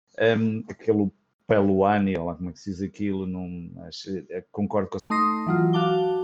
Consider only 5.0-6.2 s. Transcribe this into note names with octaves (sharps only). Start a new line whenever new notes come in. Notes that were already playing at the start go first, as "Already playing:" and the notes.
A3 D#4 C6 D#6 A#6 C7
E3 F#3 F4
F#4 F5 A5 D6 G7